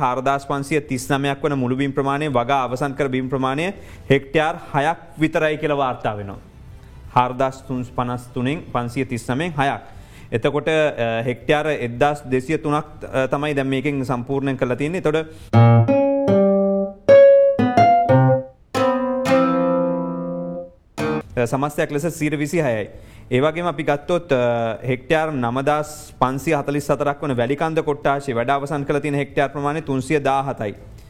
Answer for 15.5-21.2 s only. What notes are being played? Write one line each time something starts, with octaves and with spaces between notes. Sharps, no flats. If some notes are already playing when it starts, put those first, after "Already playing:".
A#2
C#4
G3
C#5
B3
F5
C3
B3 C4
E3 F3 C4
D2 D#3